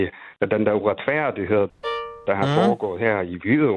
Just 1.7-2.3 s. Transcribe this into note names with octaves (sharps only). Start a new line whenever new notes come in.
A#4 D5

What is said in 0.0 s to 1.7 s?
uh, den der uretfærdighed,